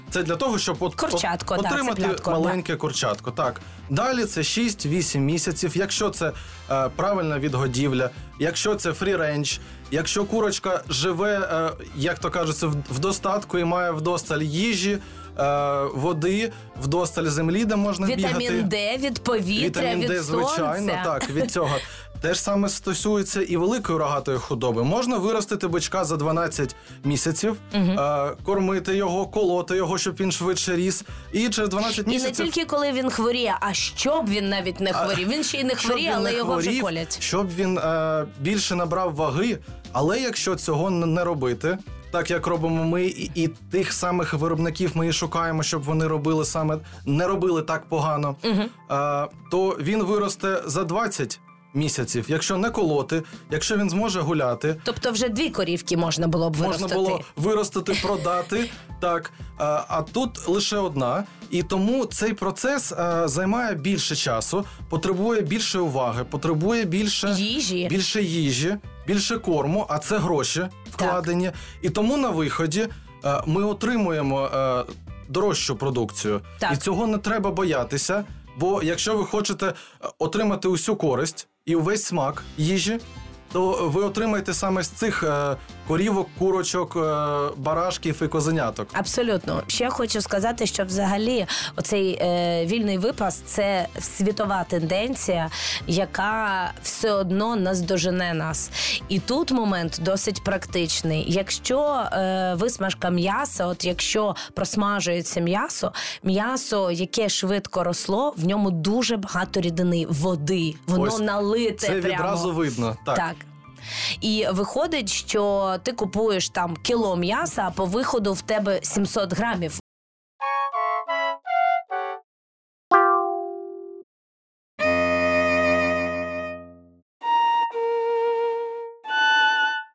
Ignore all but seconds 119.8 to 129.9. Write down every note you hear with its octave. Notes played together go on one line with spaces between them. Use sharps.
C#5 G#5 A#5 C#6
A4 E5 F5 C6 C#6
C#4 C#5 E5 B5
F5 F#5
G4 A4 C#5 F#5
F4 G4
F2 D#5
A#5
A#4
A5 F#6